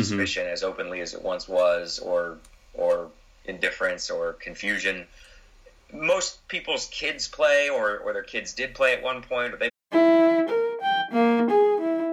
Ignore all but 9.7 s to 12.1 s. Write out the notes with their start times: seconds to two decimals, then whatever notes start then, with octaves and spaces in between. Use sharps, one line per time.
9.92 E4
10.49 A#4
10.81 G5
11.11 A#3
11.51 G#4
11.81 E4